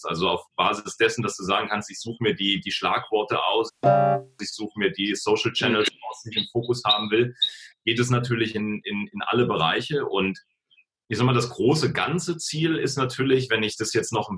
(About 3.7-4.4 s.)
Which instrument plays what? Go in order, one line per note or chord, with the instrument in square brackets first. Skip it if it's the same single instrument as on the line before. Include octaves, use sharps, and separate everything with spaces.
[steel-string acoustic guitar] C#3 G3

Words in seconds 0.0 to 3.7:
Also auf Basis dessen, dass du sagen kannst, ich suche mir die, die Schlagworte aus,